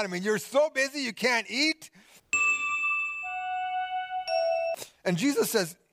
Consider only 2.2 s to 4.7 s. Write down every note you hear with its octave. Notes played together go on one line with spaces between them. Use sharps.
D6 E7
F#5
E5